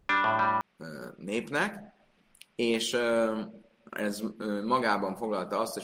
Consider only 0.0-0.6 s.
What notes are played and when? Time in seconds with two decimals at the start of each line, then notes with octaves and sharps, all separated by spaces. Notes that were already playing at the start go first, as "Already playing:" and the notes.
0.09 G3 D4
0.24 A2
0.39 G3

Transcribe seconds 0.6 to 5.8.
népnek, és ez magában foglalta azt, hogy